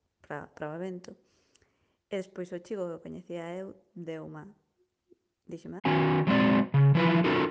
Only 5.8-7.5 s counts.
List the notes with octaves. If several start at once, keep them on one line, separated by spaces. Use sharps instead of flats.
D#3 C#4 F#4 G#5
F#3 G#3 C4 D5
C#3
E3 F3 E4 F4 B4
C#4 D#4 F4 F#4 A4 A#4